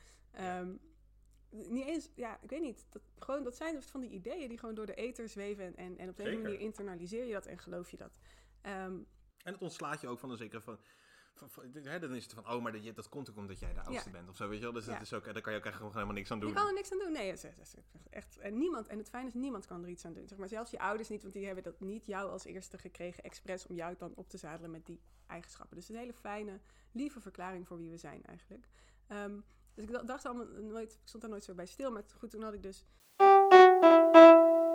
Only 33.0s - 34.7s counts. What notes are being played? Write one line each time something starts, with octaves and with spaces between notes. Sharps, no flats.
G4
F#4
E4
E4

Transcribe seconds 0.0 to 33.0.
Ehm, niet eens, ja, ik weet niet. Dat, gewoon, dat zijn van die ideeën die gewoon door de ether zweven. En, en, en op de een manier internaliseer je dat en geloof je dat. Ehm, En het ontslaat je ook van een zekere van. Van, van- hè, dan is het van, oh, maar dat, dat komt ook omdat jij de oudste Ja. bent of zo, weet je wel. Dus dat is ook, daar kan je ook echt gewoon helemaal niks aan doen. Je kan er niks aan doen. Nee, het is, het is echt. En niemand, en het fijne is, niemand kan er iets aan doen. Zeg maar, zelfs je ouders niet, want die hebben dat niet jou als eerste gekregen, expres om jou dan op te zadelen met die eigenschappen. Dus een hele fijne, lieve verklaring voor wie we zijn eigenlijk. Ehm, dus ik dacht allemaal nooit, ik stond daar nooit zo bij stil. Maar goed, toen had ik dus,